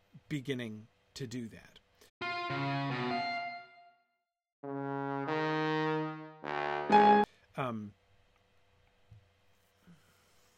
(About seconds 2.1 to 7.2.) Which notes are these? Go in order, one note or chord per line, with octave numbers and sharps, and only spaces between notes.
F4
C#3
B2
F5
C#3
D#3
D2
A1 G#3 G#5